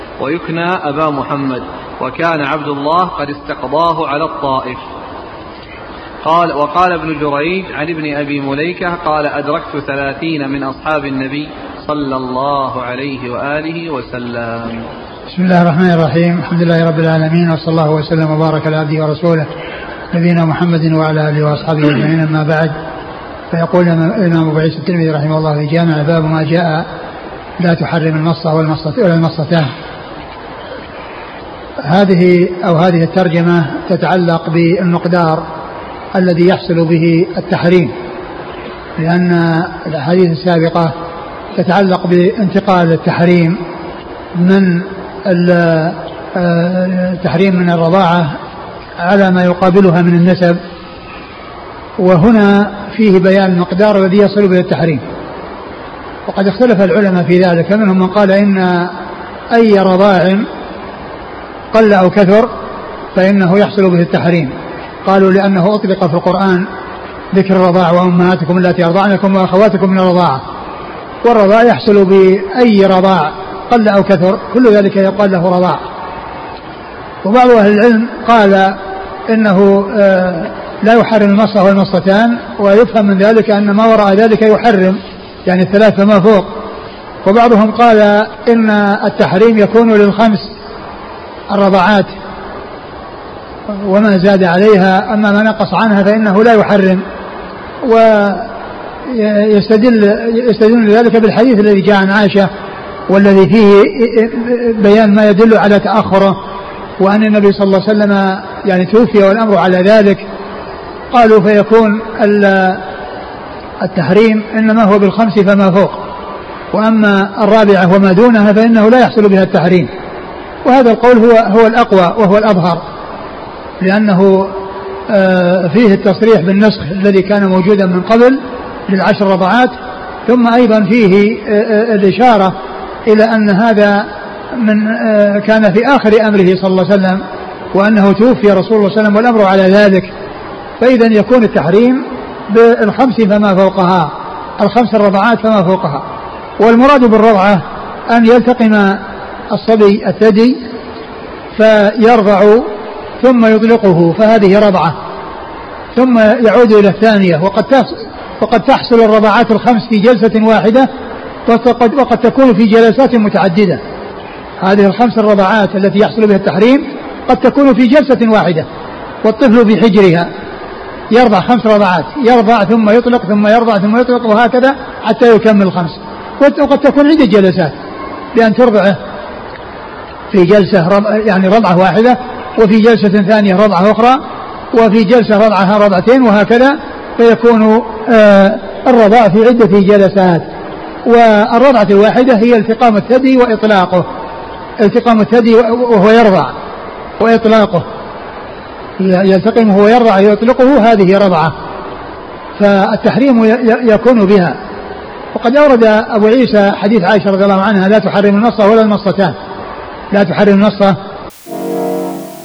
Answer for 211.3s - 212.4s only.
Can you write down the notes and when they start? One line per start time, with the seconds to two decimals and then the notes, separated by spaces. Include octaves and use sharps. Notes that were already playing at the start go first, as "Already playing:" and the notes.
211.47 D#3 F#3 G#3 A#3 C#4 E4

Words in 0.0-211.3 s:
ويكنى أبا محمد. وكان عبد الله قد استقضاه على الطائف. قال وقال ابن جريج عن ابن أبي مليكة قال أدركت ثلاثين من أصحاب النبي صلى الله عليه وآله وسلم. بسم الله الرحمن الرحيم. الحمد لله رب العالمين وصلى الله وسلم وبارك على عبده ورسوله نبينا محمد وعلى آله وأصحابه أجمعين. أما بعد فيقول الإمام أبو عيسى الترمذي رحمه الله في جامع باب ما جاء لا تحرم المصة ولا المصتان هذه أو هذه الترجمة تتعلق بالمقدار الذي يحصل به التحريم لأن الأحاديث السابقة تتعلق بانتقال التحريم من التحريم من الرضاعة على ما يقابلها من النسب وهنا فيه بيان المقدار الذي يصل به التحريم. وقد اختلف العلماء في ذلك منهم من قال إن أي رضاع قل أو كثر فإنه يحصل به التحريم. قالوا لأنه أطلق في القرآن ذكر الرضاع وأمهاتكم التي أرضعنكم وأخواتكم من الرضاعة والرضاع يحصل بأي رضاع قل أو كثر كل ذلك يقال له رضاع. وبعض أهل العلم قال إنه آه، لا يحرم المصة والمصتان ويفهم من ذلك أن ما وراء ذلك يحرم يعني الثلاث فما فوق. وبعضهم قال إن التحريم يكون للخمس الرضعات وما زاد عليها أما ما نقص عنها فإنه لا يحرم ويستدل يستدل ذلك بالحديث الذي جاء عن عائشة والذي فيه بيان ما يدل على تأخره وأن النبي صلى الله عليه وسلم يعني توفي والأمر على ذلك. قالوا فيكون التحريم إنما هو بالخمس فما فوق وأما الرابعة وما دونها فإنه لا يحصل بها التحريم. وهذا القول هو هو الأقوى وهو الأظهر. لأنه آه، فيه التصريح بالنسخ الذي كان موجودا من قبل للعشر رضعات ثم أيضا فيه آه، آه، الإشارة إلى أن هذا من كان في آخر أمره صلى الله عليه وسلم وأنه توفي رسول الله صلى الله عليه وسلم والأمر على ذلك. فإذا يكون التحريم بالخمس فما فوقها الخمس الرضعات فما فوقها. والمراد بالرضعة أن يلتقم الصبي الثدي فيرضع ثم يطلقه فهذه رضعة. ثم يعود إلى الثانية. وقد وقد تحصل الرضعات الخمس في جلسة واحدة وقد, وقد تكون في جلسات متعددة. هذه الخمس الرضعات التي يحصل بها التحريم قد تكون في جلسة واحدة والطفل في حجرها. يرضع خمس رضعات يرضع ثم يطلق ثم يرضع ثم يطلق وهكذا حتى يكمل الخمس وقد تكون عدة جلسات بأن ترضعه. في جلسة يعني رضعة واحدة وفي جلسة ثانية رضعة أخرى وفي جلسة رضعها رضعتين وهكذا فيكون آه الرضاع في عدة جلسات. والرضعة الواحدة هي التقام الثدي وإطلاقه. التقام الثدي وهو يرضع وإطلاقه. يلتقم وهو يرضع يطلقه هذه رضعة. فالتحريم يكون بها. وقد أورد أبو عيسى حديث عائشة رضي الله عنها لا تحرم النصة ولا المصتان لا تحرم النصة